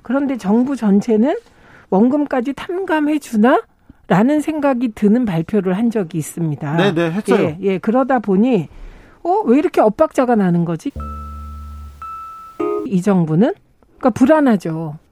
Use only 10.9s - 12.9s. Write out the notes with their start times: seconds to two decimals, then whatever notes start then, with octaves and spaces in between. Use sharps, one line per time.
10.96 D2 E6
12.02 E6
12.60 D#4 F4 G#4 D#6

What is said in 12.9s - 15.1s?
이 정부는? 그러니까 불안하죠.